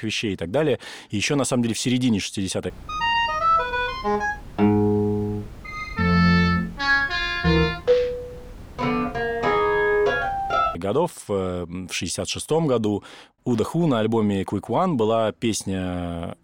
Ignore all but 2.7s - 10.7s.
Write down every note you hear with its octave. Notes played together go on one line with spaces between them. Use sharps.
D#6
A#5
A#5
D#5
E5
B4
B4
C6
G#3
G#5
G#2
D#6 C7
F2 F3 A3 A4
C#4 G#6
F4
D2 E3 F4 A#4
B4
D3 F3 B3
A#3
E3 D#4 G#4
B4 C#5 F5 G#5
G5
E5 F5